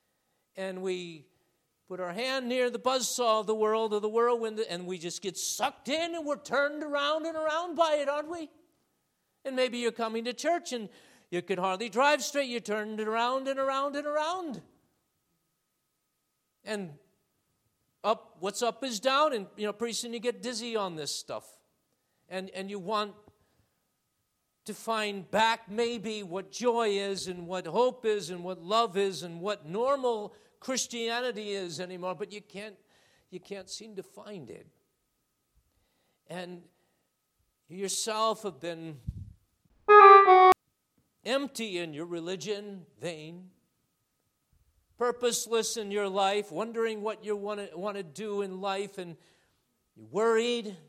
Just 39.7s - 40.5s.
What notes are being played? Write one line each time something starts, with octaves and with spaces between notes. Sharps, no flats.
G#4
G4
F#4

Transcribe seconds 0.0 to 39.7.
And we put our hand near the buzzsaw of the world, of the whirlwind, and we just get sucked in and we're turned around and around by it, aren't we? And maybe you're coming to church and you could hardly drive straight. You're turned around and around and around. And up, what's up is down, and you know, pretty soon you get dizzy on this stuff. And, and you want to find back maybe what joy is and what hope is and what love is and what normal Christianity is anymore, but you can't, you can't seem to find it. And you yourself have been